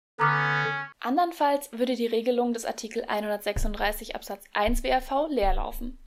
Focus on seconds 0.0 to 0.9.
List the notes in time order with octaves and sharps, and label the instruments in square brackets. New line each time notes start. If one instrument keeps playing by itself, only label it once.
[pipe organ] D3 [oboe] B3 [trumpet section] C#4 [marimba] A#5 D6 F6